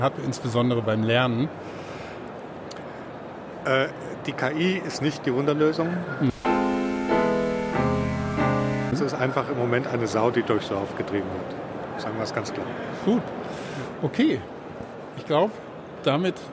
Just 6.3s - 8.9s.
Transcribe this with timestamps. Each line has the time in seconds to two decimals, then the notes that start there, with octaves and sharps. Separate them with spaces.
6.45 G#3 C4 F4 A4
7.09 E3 G#3 B3 E4 A4
7.73 E2 C3 G#3
8.37 C3 G#3 D4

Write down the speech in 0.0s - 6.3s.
hat, insbesondere beim Lernen? Äh, die KI ist nicht die Wunderlösung. Mhm.